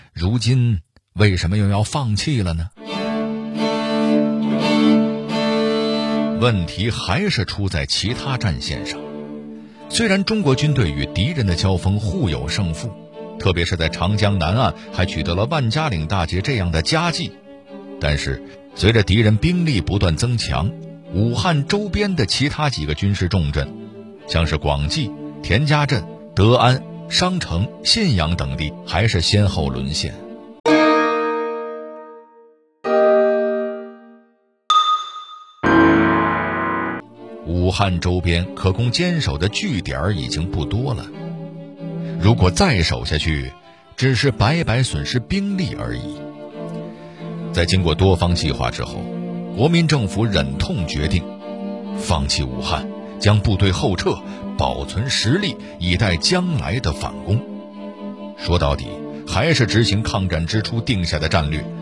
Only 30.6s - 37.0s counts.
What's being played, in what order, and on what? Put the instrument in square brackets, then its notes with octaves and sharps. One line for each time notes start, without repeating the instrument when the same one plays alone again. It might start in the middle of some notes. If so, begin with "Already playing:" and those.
[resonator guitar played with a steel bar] A#3 D#4 A#4
[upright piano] A#3 G4 D#5
[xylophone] D#6
[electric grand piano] B1 F#2 E3 A3 E4 G6